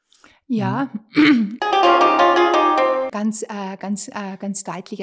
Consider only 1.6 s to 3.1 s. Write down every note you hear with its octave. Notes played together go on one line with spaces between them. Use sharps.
G#4
G4
C#3 F3 A#3 C#4 F4
D#4 G4
C#4 F4
F4 G#4
D#4 G4
C4